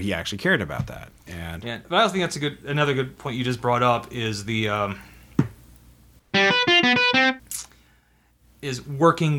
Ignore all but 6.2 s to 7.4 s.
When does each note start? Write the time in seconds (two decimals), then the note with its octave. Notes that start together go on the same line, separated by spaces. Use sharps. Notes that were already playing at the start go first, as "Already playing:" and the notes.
6.34 G3
6.50 B4
6.68 F4
6.83 B3
6.96 B4
7.14 C4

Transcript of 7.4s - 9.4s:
is working